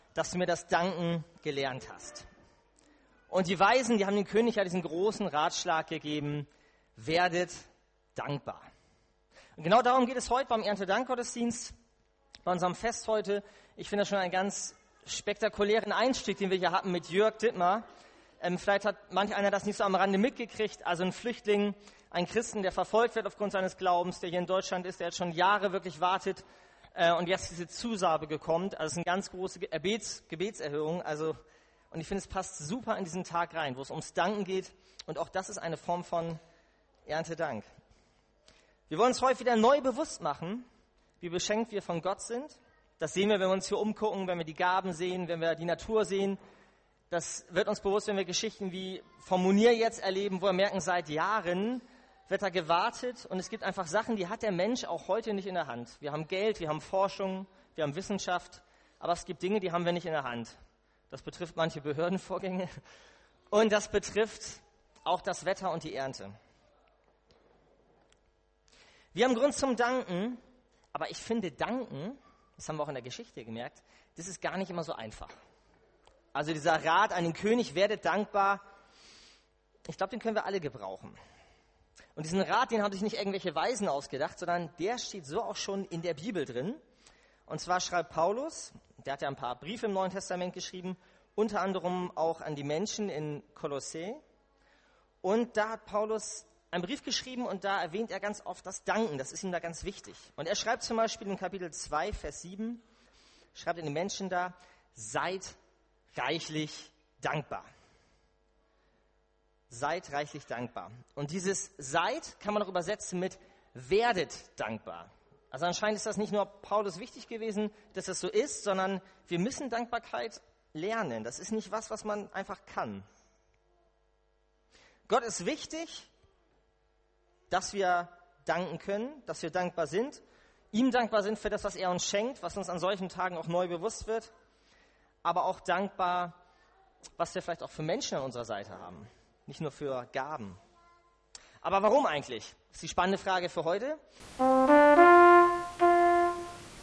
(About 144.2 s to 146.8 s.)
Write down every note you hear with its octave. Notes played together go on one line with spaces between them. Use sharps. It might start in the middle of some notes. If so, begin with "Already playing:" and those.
C4
D4
F4
F4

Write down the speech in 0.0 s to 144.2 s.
dass du mir das Danken gelernt hast. Und die Weisen, die haben dem König ja diesen großen Ratschlag gegeben, werdet dankbar. Und genau darum geht es heute beim Erntedankgottesdienst, bei unserem Fest heute. Ich finde das schon einen ganz spektakulären Einstieg, den wir hier hatten mit Jörg Dittmar. Ähm, vielleicht hat manch einer das nicht so am Rande mitgekriegt. Also ein Flüchtling, ein Christen, der verfolgt wird aufgrund seines Glaubens, der hier in Deutschland ist, der jetzt schon Jahre wirklich wartet äh, und jetzt diese Zusage bekommt. Also es ist eine ganz große Gebets, Gebetserhörung. Also und ich finde, es passt super in diesen Tag rein, wo es ums Danken geht. Und auch das ist eine Form von Erntedank. Wir wollen uns heute wieder neu bewusst machen, wie beschenkt wir von Gott sind. Das sehen wir, wenn wir uns hier umgucken, wenn wir die Gaben sehen, wenn wir die Natur sehen. Das wird uns bewusst, wenn wir Geschichten wie vom Munir jetzt erleben, wo wir merken, seit Jahren wird da gewartet und es gibt einfach Sachen, die hat der Mensch auch heute nicht in der Hand. Wir haben Geld, wir haben Forschung, wir haben Wissenschaft, aber es gibt Dinge, die haben wir nicht in der Hand. Das betrifft manche Behördenvorgänge und das betrifft auch das Wetter und die Ernte. Wir haben Grund zum Danken, aber ich finde Danken, das haben wir auch in der Geschichte gemerkt, das ist gar nicht immer so einfach. Also dieser Rat an den König, werdet dankbar, ich glaube, den können wir alle gebrauchen. Und diesen Rat, den haben sich nicht irgendwelche Weisen ausgedacht, sondern der steht so auch schon in der Bibel drin. Und zwar schreibt Paulus, der hat ja ein paar Briefe im Neuen Testament geschrieben, unter anderem auch an die Menschen in Kolossä. Und da hat Paulus einen Brief geschrieben und da erwähnt er ganz oft das Danken. Das ist ihm da ganz wichtig. Und er schreibt zum Beispiel in Kapitel 2, Vers 7, schreibt er den Menschen da, seid reichlich dankbar. Seid reichlich dankbar. Und dieses seid kann man auch übersetzen mit werdet dankbar. Also anscheinend ist das nicht nur Paulus wichtig gewesen, dass das so ist, sondern wir müssen Dankbarkeit lernen. Das ist nicht was, was man einfach kann. Gott ist wichtig, dass wir danken können, dass wir dankbar sind, ihm dankbar sind für das, was er uns schenkt, was uns an solchen Tagen auch neu bewusst wird, aber auch dankbar, was wir vielleicht auch für Menschen an unserer Seite haben, nicht nur für Gaben. Aber warum eigentlich? Das ist die spannende Frage für heute.